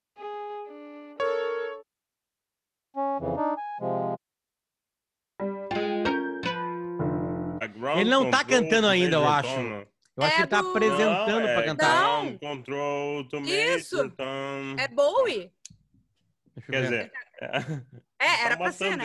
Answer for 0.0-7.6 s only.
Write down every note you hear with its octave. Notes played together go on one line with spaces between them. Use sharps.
G#4
D4
A4 A#4 C#5
C#4
F2 C#3 E3
D4 D#4
G#5
C3 F3 G#3
G3
G#3 F4 G5
C#4 A#4 G6
F3 B4
F1 D3